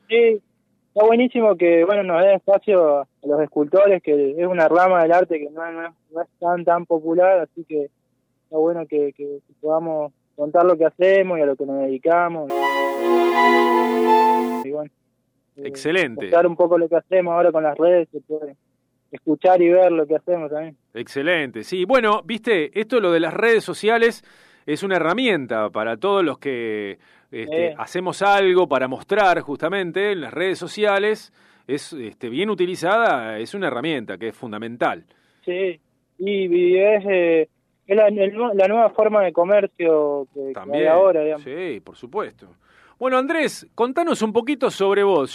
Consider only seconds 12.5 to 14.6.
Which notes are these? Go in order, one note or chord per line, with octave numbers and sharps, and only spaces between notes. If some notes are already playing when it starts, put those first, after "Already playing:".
Already playing: C#4 F4 G#4
B5
B3 F4 G#4
B5
B3 F4 A4
A5